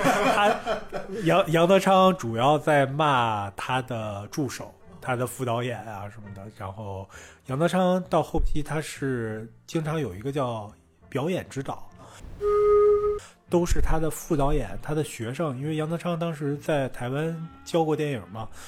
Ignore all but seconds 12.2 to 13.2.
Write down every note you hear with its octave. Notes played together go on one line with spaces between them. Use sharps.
G#4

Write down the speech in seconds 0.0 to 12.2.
他杨杨德昌主要在骂他的助手、他的副导演啊什么的。然后杨德昌到后期，他是经常有一个叫表演指导。